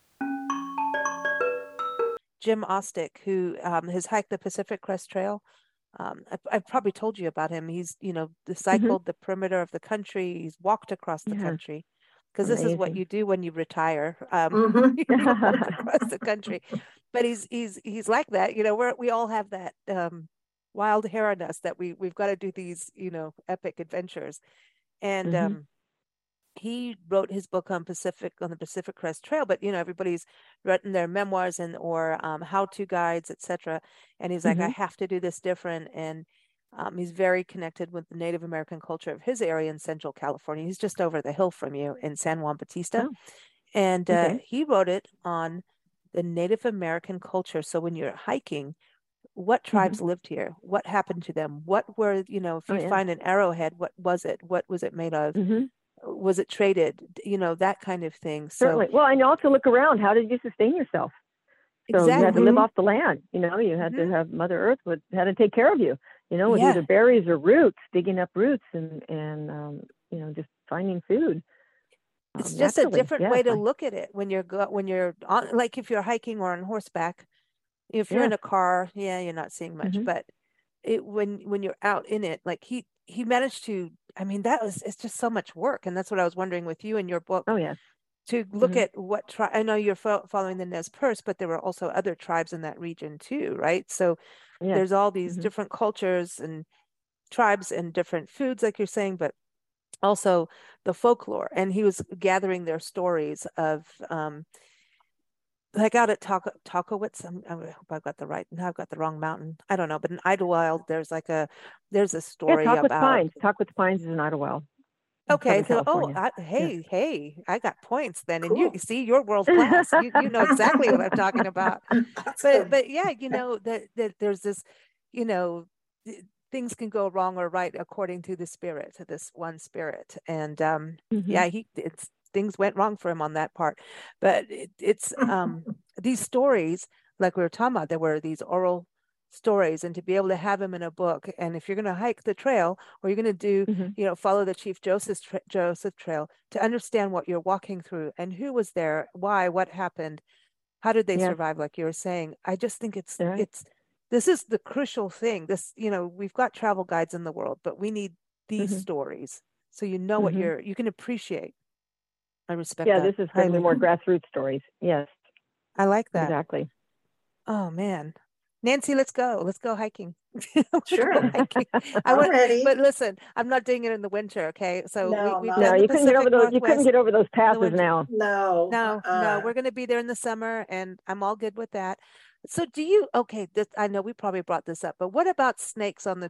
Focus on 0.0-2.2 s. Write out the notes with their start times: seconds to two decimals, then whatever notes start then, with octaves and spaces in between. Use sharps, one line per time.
0.21 C#4
0.50 C#6
0.78 A5
0.94 D5
1.05 C#6
1.25 D5
1.41 B4
1.79 E6
1.99 A#4